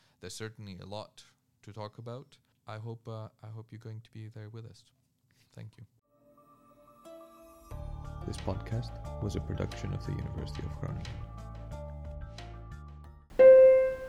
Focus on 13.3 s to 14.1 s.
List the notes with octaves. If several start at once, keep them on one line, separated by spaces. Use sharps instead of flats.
C5